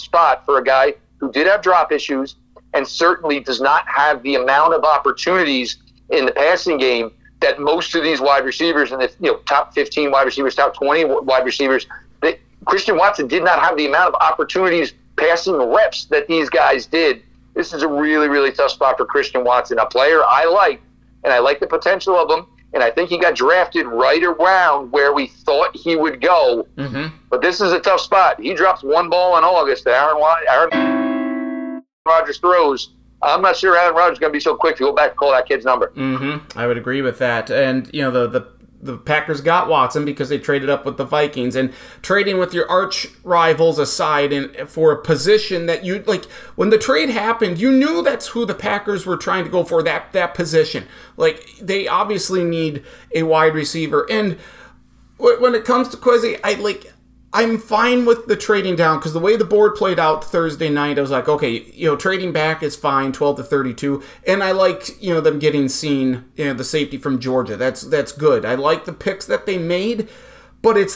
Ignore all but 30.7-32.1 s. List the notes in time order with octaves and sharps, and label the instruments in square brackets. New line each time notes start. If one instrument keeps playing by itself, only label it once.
[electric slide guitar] C4 D#4 E4 C#5 E5